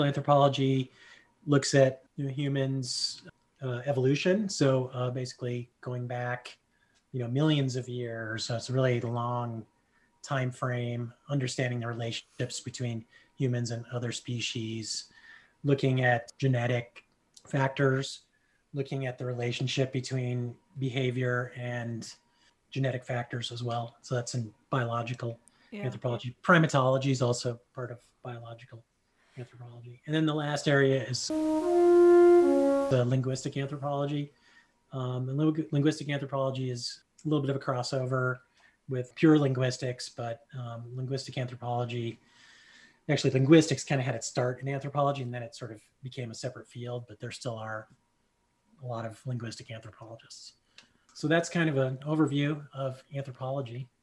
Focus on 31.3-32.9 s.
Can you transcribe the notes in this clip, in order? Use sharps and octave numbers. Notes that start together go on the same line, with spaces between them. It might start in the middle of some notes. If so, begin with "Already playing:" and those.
Already playing: D#4
F4
C#4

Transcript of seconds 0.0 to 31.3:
anthropology looks at you know, humans' uh, evolution. So uh, basically going back you know millions of years so it's a really long time frame understanding the relationships between humans and other species looking at genetic factors looking at the relationship between behavior and genetic factors as well. So that's in biological yeah. anthropology. Primatology is also part of biological anthropology. And then the last area is